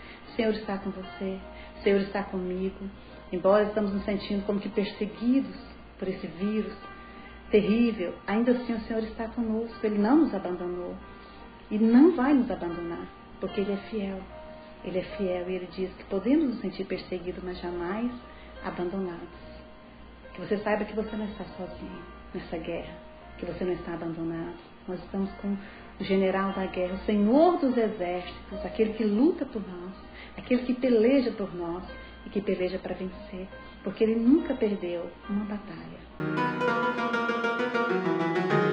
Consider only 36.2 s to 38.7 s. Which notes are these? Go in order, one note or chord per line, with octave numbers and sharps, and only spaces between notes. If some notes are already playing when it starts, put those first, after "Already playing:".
Already playing: D#2 D#3 F#3
B3 B4
B4
A#3 A#4
B3 B4
A#3 A#4
A#3 A#4
A#3 A#4
A#3 A#4
B3 B4
A#3 A#4
F#3 F#4
E3 E4
E3 E4
F#3 F#4
D#3 F#3 G#3 G#4